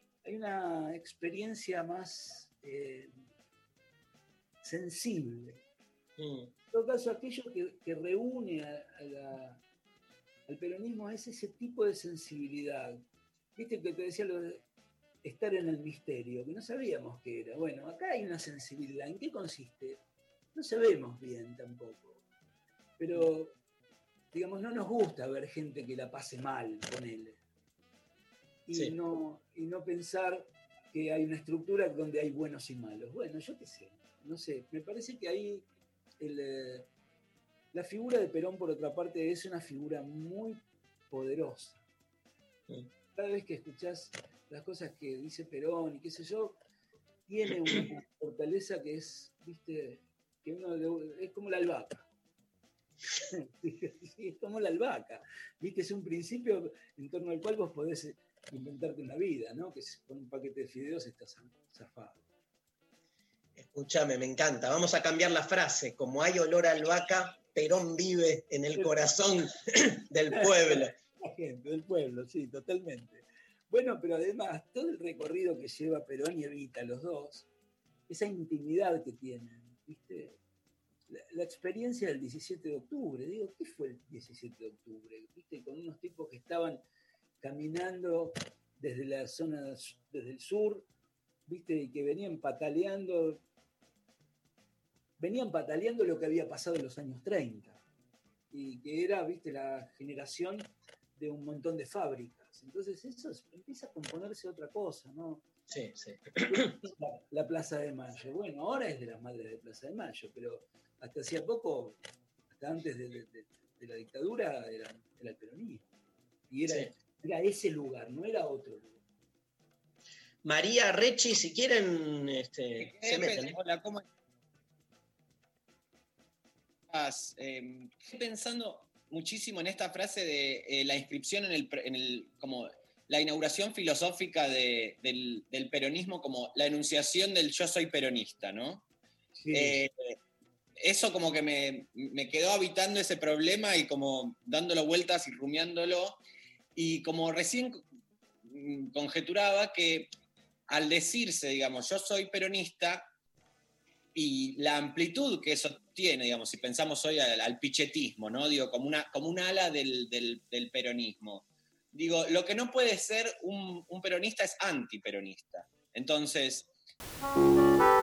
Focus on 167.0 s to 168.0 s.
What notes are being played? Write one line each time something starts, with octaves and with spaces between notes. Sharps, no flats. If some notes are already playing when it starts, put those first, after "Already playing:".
C#4
C#2
C#4 D5
G4 A4 B4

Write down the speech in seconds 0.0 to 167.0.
hay una experiencia más eh, sensible. Mm. En todo caso, aquello que, que reúne a- a la- al peronismo es ese tipo de sensibilidad. Viste que te decía lo de estar en el misterio, que no sabíamos qué era. Bueno, acá hay una sensibilidad. ¿En qué consiste? No sabemos bien tampoco. Pero, digamos, no nos gusta ver gente que la pase mal con él. Y, Sí. no, y no pensar que hay una estructura donde hay buenos y malos. Bueno, yo qué sé, no sé. Me parece que ahí el, eh, la figura de Perón, por otra parte, es una figura muy poderosa. Sí. Cada vez que escuchás las cosas que dice Perón y qué sé yo, tiene una fortaleza que es, viste, que uno le- es como la albahaca. Es como la albahaca. Viste, es un principio en torno al cual vos podés inventarte una vida, ¿no? Que con un paquete de fideos estás zafado. Escúchame, me encanta. Vamos a cambiar la frase. Como hay olor a albahaca, Perón vive en el corazón del pueblo. La gente del pueblo, sí, totalmente. Bueno, pero además, todo el recorrido que lleva Perón y Evita, los dos, esa intimidad que tienen, la, experiencia del 17 de octubre. Digo, ¿qué fue el 17 de octubre? ¿Viste? Con unos tipos que estaban caminando desde la zona, desde el sur, ¿viste? Y que venían pataleando, venían pataleando lo que había pasado en los años 30. Y que era, ¿viste? La generación de un montón de fábricas. Entonces eso es- empieza a componerse otra cosa, ¿no? Sí, sí. La, la Plaza de Mayo. Bueno, ahora es de las madres de Plaza de Mayo, pero hasta hacía poco, hasta antes de, de- de- de la dictadura, era, era el peronismo. Y era, Sí. era ese lugar, no era otro lugar. María Rechi, si quieren, este, se meten. ¿eh? Hola, ¿cómo estás? Eh, estoy pensando muchísimo en esta frase de eh, la inscripción en el, pre- en el- como la inauguración filosófica de- del, del peronismo como la enunciación del yo soy peronista, ¿no? Sí. Eh, eso como que me, me quedó habitando ese problema y como dándolo vueltas y rumiándolo. Y como recién mm, conjeturaba que al decirse, digamos, yo soy peronista y la amplitud que eso tiene, digamos, si pensamos hoy al, al pichetismo, ¿no? Digo, como una, como un ala del, del- del peronismo. Digo, lo que no puede ser un, peronista es antiperonista. Entonces,